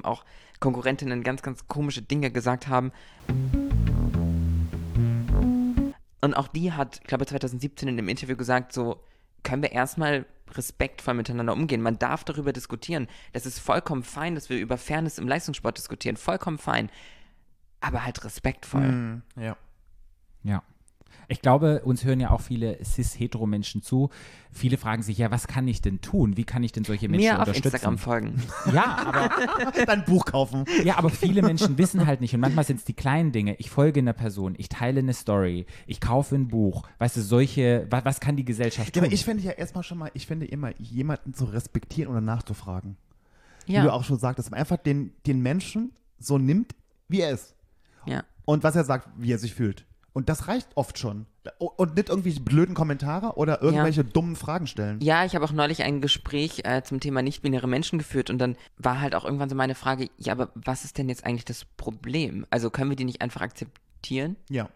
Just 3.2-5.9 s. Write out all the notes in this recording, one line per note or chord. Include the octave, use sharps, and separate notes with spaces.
C3
C#4
A1
D#1
E2
E2
A#2
F#1
B3
C#4